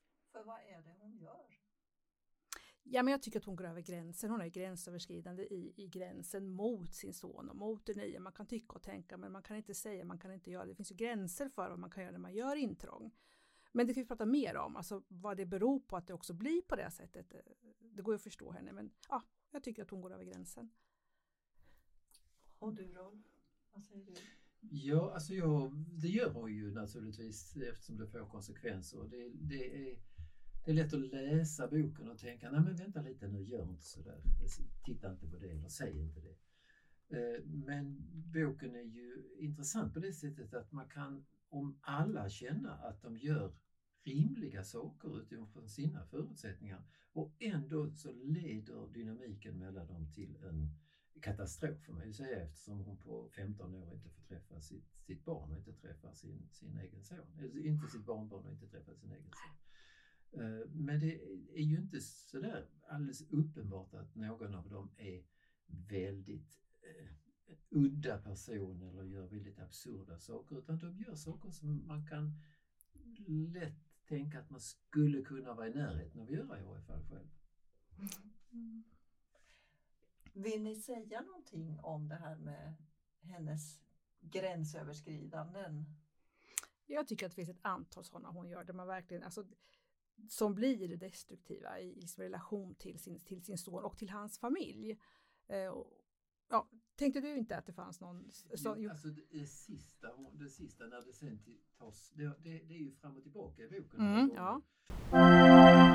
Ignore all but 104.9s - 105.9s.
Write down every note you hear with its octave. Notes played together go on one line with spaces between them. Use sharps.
F3 C4 E5 G6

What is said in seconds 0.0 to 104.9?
För vad är det hon gör? Ja, men jag tycker att hon går över gränsen. Hon är gränsöverskridande i, i gränsen mot sin son och mot det nya. Man kan tycka och tänka, men man kan inte säga, man kan inte göra. Det finns ju gränser för vad man kan göra när man gör intrång. Men det kan vi prata mer om, alltså vad det beror på att det också blir på det sättet. Det går ju att förstå henne, men ja, jag tycker att hon går över gränsen. Och du Rolf, vad säger du? Ja, alltså jag, det gör hon ju naturligtvis eftersom det får konsekvenser. Det, det, är, det är lätt att läsa boken och tänka, nej men vänta lite nu, gör inte sådär. Titta inte på det eller säg inte det. Eh, men boken är ju intressant på det sättet att man kan, om alla känna att de gör rimliga saker utifrån sina förutsättningar och ändå så leder dynamiken mellan dem till en katastrof får man ju säga eftersom hon på 15 år inte får träffa sitt, sitt barn och inte träffar sin, sin egen son. Inte sitt barnbarn och inte träffar sin egen son. Eh, men det är ju inte sådär alldeles uppenbart att någon av dem är väldigt eh, udda person eller gör väldigt absurda saker utan de gör saker som man kan lätt tänka att man skulle kunna vara i närheten av att göra i varje fall själv. Mm. Vill ni säga någonting om det här med hennes gränsöverskridanden? Jag tycker att det finns ett antal sådana hon gör där man verkligen, alltså, som blir destruktiva i, i relation till sin, till sin son och till hans familj. Eh, och, ja, tänkte du inte att det fanns någon? Så, jo, alltså det, sista, det sista när det sen tas, det, det, det är ju fram och tillbaka i boken. Mm, ja.